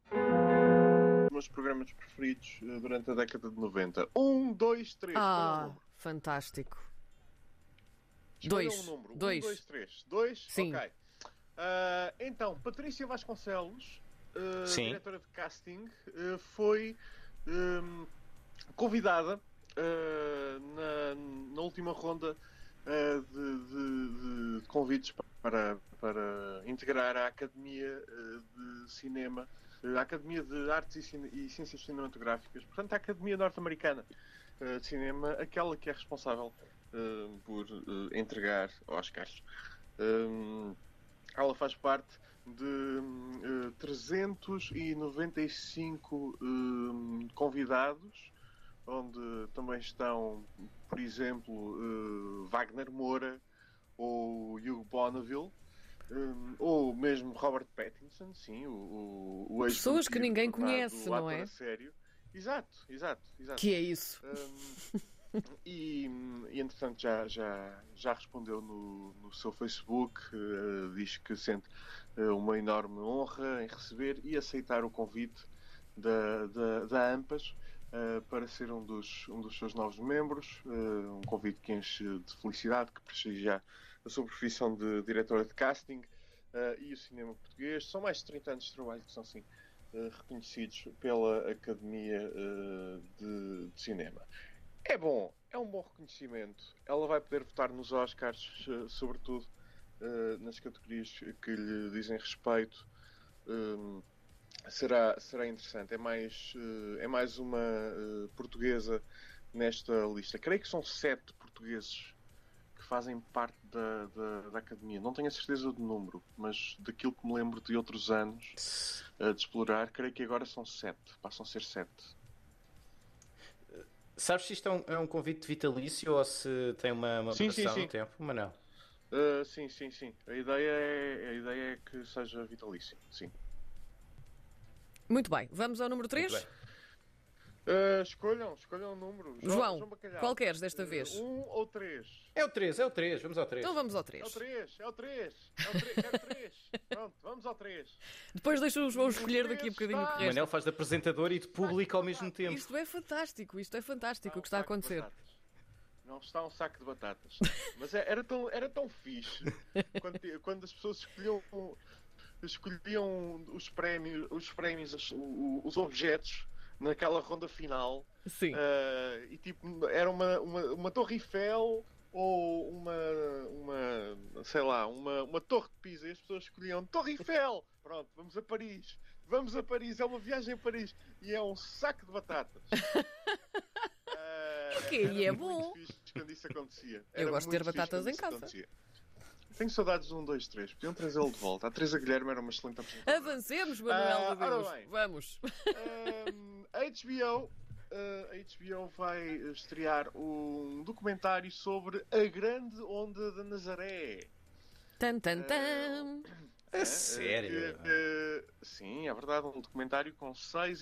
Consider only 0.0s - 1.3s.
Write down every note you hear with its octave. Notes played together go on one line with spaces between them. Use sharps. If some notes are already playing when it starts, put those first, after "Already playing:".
G#3 B3
F3
G#3 B3
F3